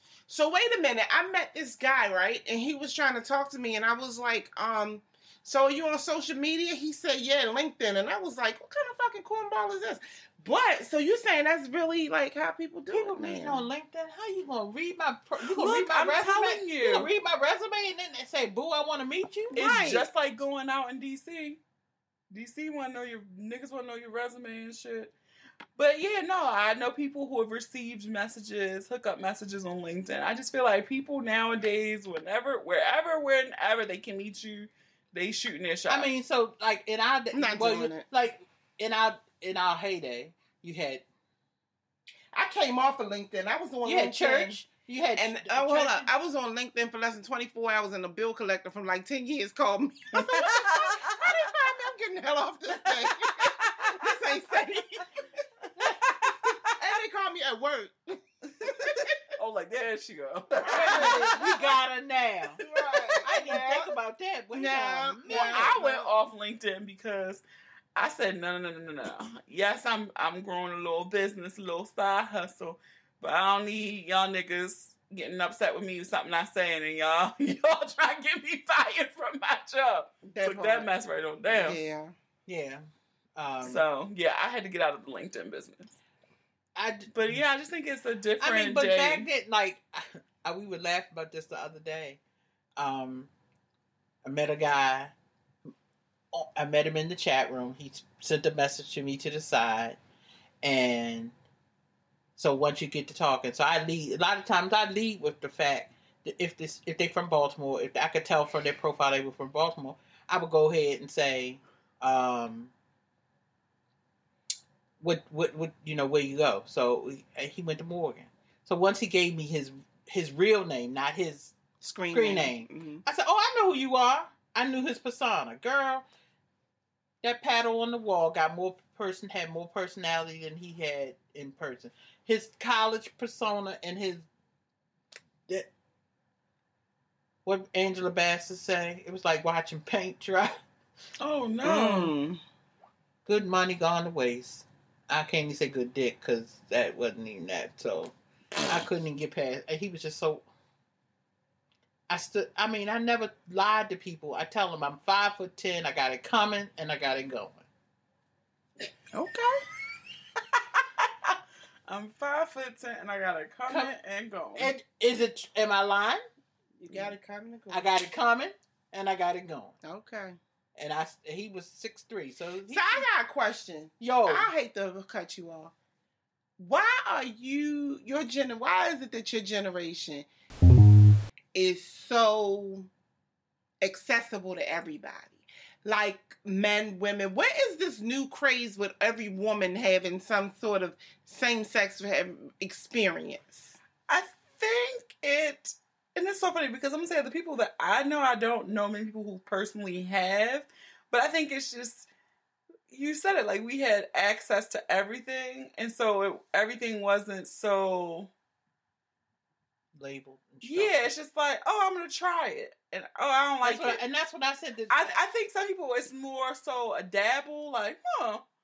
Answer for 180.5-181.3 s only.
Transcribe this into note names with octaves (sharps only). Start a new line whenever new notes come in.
F2
B2
G#2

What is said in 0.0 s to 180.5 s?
So wait a minute. I met this guy, right? And he was trying to talk to me, and I was like, um, so are you on social media? He said, yeah, LinkedIn. And I was like, what kind of fucking cornball is this? But so you're saying that's really like how people do People it, man. on LinkedIn. How you gonna read my? Pro- you gonna Look, read my I'm resume? telling you. gonna read my resume and then they say, "Boo, I want to meet you." It's Right. just like going out in DC. DC want to know your niggas want to know your resume and shit. But yeah, no, I know people who have received messages, hookup messages on LinkedIn. I just feel like people nowadays, whenever, wherever, whenever they can meet you, they shooting their shot. I mean, so like in our I'm not well, doing you- it. like in our in our heyday, you had I came off of LinkedIn. I was on you LinkedIn. had church, you had And ch- oh, hold church- up. I was on LinkedIn for less than 24 hours, and a bill collector from like 10 years called me. I said, what the fuck? How they find me? I'm getting the hell off this thing. this ain't safe. and they called me at work. Oh, like there she go. we got her now. I didn't Yeah. think about that. Wait No, a minute. I went off LinkedIn because I said no, no, no, no, no, no. Yes, I'm I'm growing a little business, a little side hustle, but I don't need y'all niggas getting upset with me with something I saying and y'all y'all trying to get me fired from my job. That Took part. that mess right on down. Yeah. Yeah. Um, So yeah, I had to get out of the LinkedIn business. I, But yeah, I just think it's a different I mean, but day. back then, like, I, we would laugh about this the other day. Um, I met a guy. oh, I met him in the chat room. He sent a message to me to the side, and so once you get to talking, so I lead. A lot of times, I lead with the fact that if this, if they're from Baltimore, if I could tell from their profile they were from Baltimore, I would go ahead and say, um, what, what, what, you know, where you go. So he went to Morgan. So once he gave me his his real name, not his, Screen, Screen name. name. Mhm. I said, "Oh, I know who you are." I knew his persona, girl. That paddle on the wall got more person had more personality than he had in person. His college persona and his that what Angela Bassett say. It was like watching paint dry. Oh no. Mm. Good money gone to waste. I can't even say good dick because that wasn't even that. So I couldn't even get past. And he was just so. I stood. I mean, I never lied to people. I tell them I'm five foot ten. I got it coming and I got it going. Okay. I'm five foot ten and I got it coming Come- and going. And is it? Am I lying? You got it coming and going. I got it coming and I got it going. Okay. And I he was six three. So, he, So I got a question. yo, I hate to cut you off. Why are you your gen? Why is it that your generation